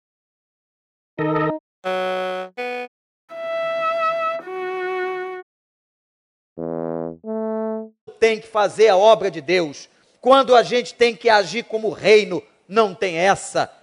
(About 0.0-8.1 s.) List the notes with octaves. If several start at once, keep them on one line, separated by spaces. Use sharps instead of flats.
D#3 D#4 A4 D#5
F#3
B3
E5
F#4
E2
A3